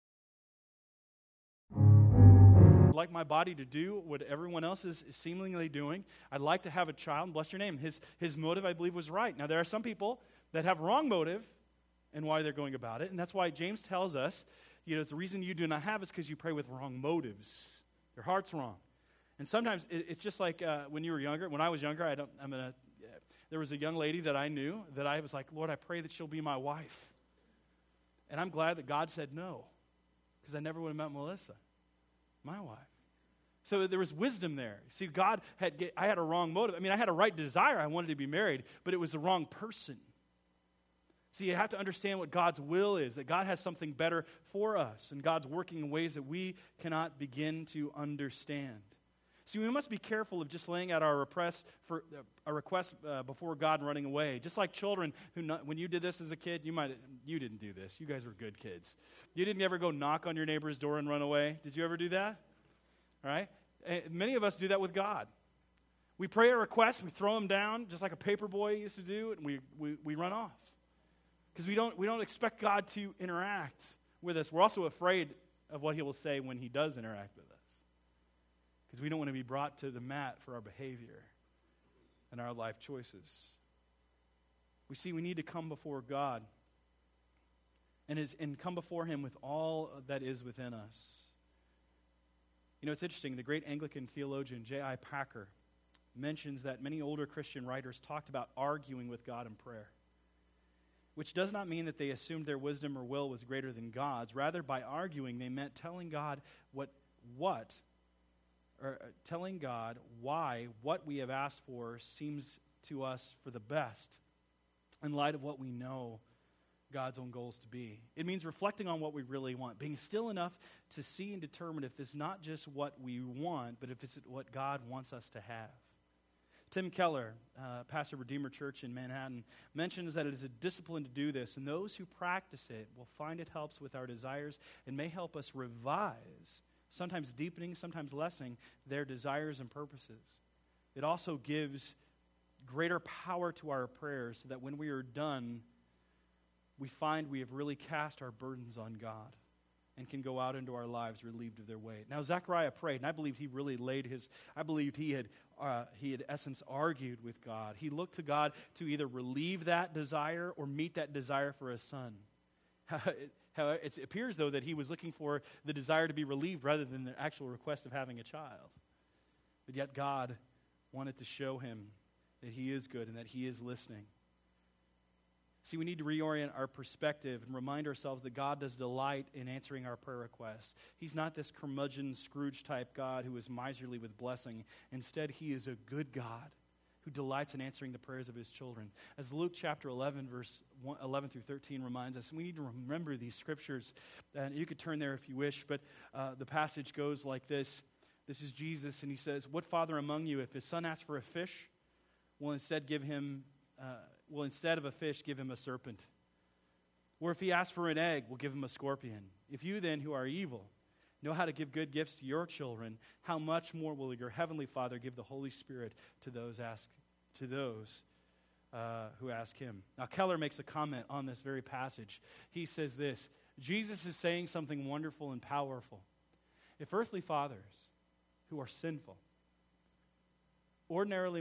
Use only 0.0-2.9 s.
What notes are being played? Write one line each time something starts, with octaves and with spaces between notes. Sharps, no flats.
G#2 C#3
G#1 E2 G2
E2 A#2 D3 D#3 F3 F#3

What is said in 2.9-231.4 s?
like my body to do what everyone else is seemingly doing. I'd like to have a child, bless your name. His, his motive, I believe, was right. Now, there are some people that have wrong motive and why they're going about it. And that's why James tells us, you know, the reason you do not have is because you pray with wrong motives. Your heart's wrong. And sometimes it, it's just like uh, when you were younger. When I was younger, I don't, I'm gonna, there was a young lady that I knew that I was like, Lord, I pray that she'll be my wife. And I'm glad that God said no, because I never would have met Melissa, my wife. So there was wisdom there. See, God had, I had a wrong motive. I mean, I had a right desire. I wanted to be married, but it was the wrong person. See, you have to understand what God's will is, that God has something better for us, and God's working in ways that we cannot begin to understand. See, we must be careful of just laying out our for, uh, request uh, before God and running away. Just like children who, when you did this as a kid, you might you didn't do this. You guys were good kids. You didn't ever go knock on your neighbor's door and run away. Did you ever do that? All right. And many of us do that with God. We pray a request, we throw them down, just like a paper boy used to do, and we, we, we run off. Because we don't, we don't expect God to interact with us. We're also afraid of what He will say when He does interact with us because we don't want to be brought to the mat for our behavior and our life choices. We see we need to come before God and, is, and come before Him with all that is within us. You know, it's interesting. The great Anglican theologian J.I. Packer mentions that many older Christian writers talked about arguing with God in prayer, which does not mean that they assumed their wisdom or will was greater than God's. Rather, by arguing, they meant telling God what, what or uh, telling God why what we have asked for seems to us for the best in light of what we know God's own goals to be. It means reflecting on what we really want, being still enough to see and determine if it's not just what we want, but if it's what God wants us to have. Tim Keller, uh, pastor of Redeemer Church in Manhattan, mentions that it is a discipline to do this, and those who practice it will find it helps with our desires and may help us revise sometimes deepening, sometimes lessening their desires and purposes. It also gives greater power to our prayers so that when we are done, we find we have really cast our burdens on God and can go out into our lives relieved of their weight. Now, Zechariah prayed, and I believe he really laid his, I believed he had, uh, he had, essence, argued with God. He looked to God to either relieve that desire or meet that desire for a son. It appears, though, that he was looking for the desire to be relieved rather than the actual request of having a child. But yet, God wanted to show him that he is good and that he is listening. See, we need to reorient our perspective and remind ourselves that God does delight in answering our prayer requests. He's not this curmudgeon Scrooge type God who is miserly with blessing. Instead, He is a good God who delights in answering the prayers of his children. As Luke chapter 11, verse 11 through 13 reminds us, we need to remember these scriptures. And you could turn there if you wish, but uh, the passage goes like this This is Jesus, and he says, What father among you, if his son asks for a fish, will instead give him, uh, will instead of a fish, give him a serpent? Or if he asks for an egg, will give him a scorpion? If you then, who are evil, know how to give good gifts to your children, how much more will your heavenly Father give the Holy Spirit to those ask to those uh, who ask him? Now Keller makes a comment on this very passage. He says this: Jesus is saying something wonderful and powerful. If earthly fathers who are sinful ordinarily